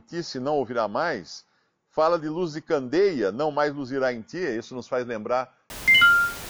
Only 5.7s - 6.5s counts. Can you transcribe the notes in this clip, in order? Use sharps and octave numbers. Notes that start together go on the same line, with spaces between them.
C7
F#7
F6